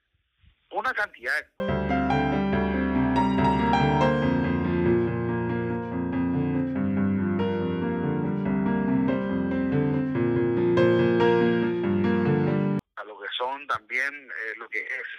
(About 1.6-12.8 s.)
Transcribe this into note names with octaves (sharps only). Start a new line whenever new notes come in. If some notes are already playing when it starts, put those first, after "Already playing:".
Already playing: G3 C5
D2
C4 F5
D3 G5
G3
D2
C4
C3
G3 A#5
D2
A#5
A#3
G5
D3
A#3 C5
F2
F2
F3
A#2
A#2
A#3
A#3
A#3
F2
F2
D3
C4
G2
G2
F3
F3 A#4
F2
A#3
D3
G3
C2
A#3
C3
G3 C5
F2
C4
D3
C4
A#2
A#2
F3
A#2 C5
A#2
A#3 A#4
A#3
F3
G2
A#3
D3
G3